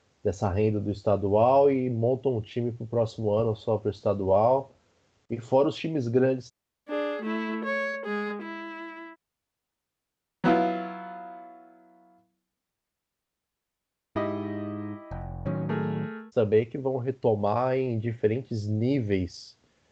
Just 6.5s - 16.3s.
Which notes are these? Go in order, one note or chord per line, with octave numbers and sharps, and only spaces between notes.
D4 G#4
A3 E4
C#5
G#3 G#4
E4
F#3 B3 E4 F4
G#2 E4 G4 D#5
F1
A2 D#3 F#3 C#4
A3 G#4 A#4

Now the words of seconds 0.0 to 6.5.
dessa renda do estadual e montam um time para o próximo ano só para o estadual e fora os times grandes